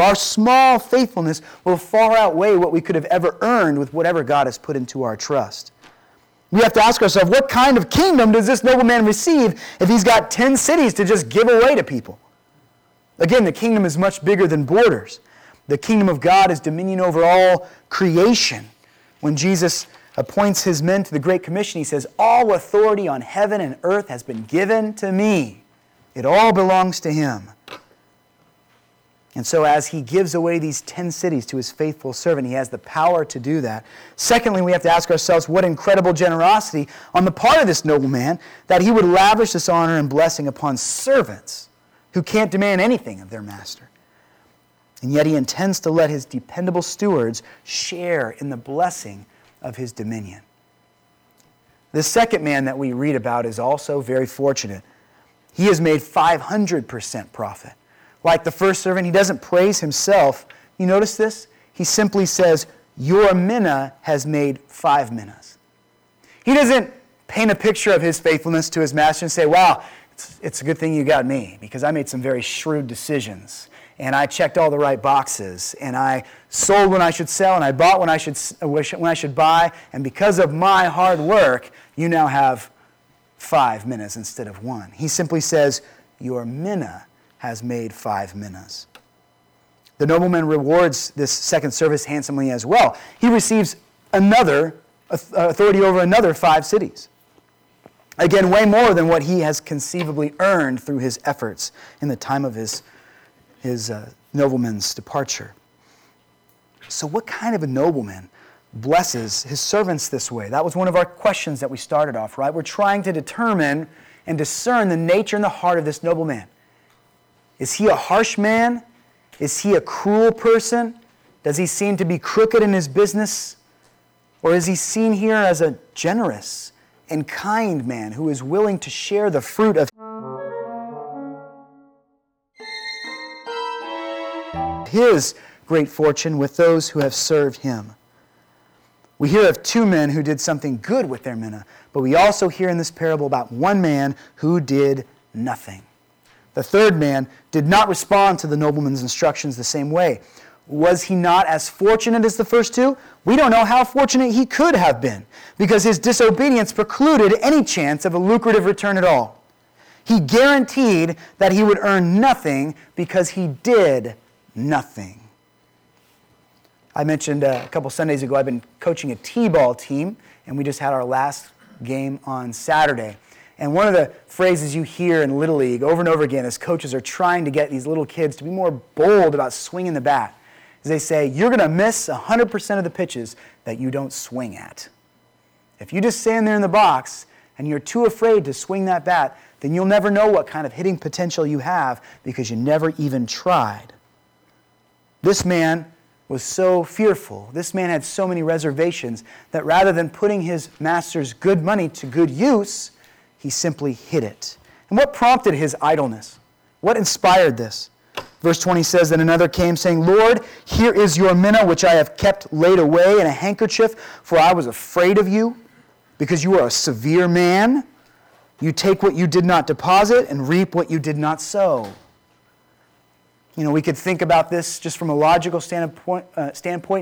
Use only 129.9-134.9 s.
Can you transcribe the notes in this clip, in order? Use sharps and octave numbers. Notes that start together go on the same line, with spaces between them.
A3
C3
C#5
A#4
A#3
D3
C#4
A4 A#6 C7
D#4 C5
A#4 A#5 B5 E6 G6
E4 C#5 E5 G#5 A#5
E2 D5 G5 B5